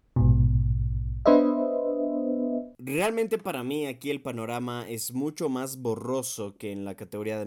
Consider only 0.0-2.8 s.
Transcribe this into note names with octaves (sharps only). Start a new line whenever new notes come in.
A#1 G#2 B2
B3 D4 B4 C5 D#5 E5